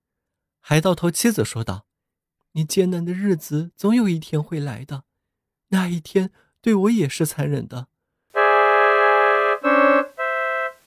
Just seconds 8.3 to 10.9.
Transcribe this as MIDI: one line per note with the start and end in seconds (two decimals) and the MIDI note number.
8.36 9.53 68
8.36 9.53 72
8.36 9.53 74
8.36 9.53 76
8.36 9.53 80
9.64 9.99 61
9.64 9.99 62
9.64 9.99 72
9.64 9.99 73
9.64 9.99 88
10.19 10.66 72
10.19 10.66 76